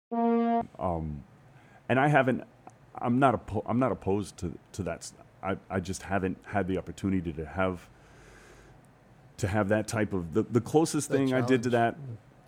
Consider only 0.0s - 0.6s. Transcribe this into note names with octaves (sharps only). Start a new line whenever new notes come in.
A#3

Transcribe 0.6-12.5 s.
Um, and I haven't, I'm not, oppo- I'm not opposed to, to that. I, I just haven't had the opportunity to have, to have that type of, the, the closest That thing I did to that challenge.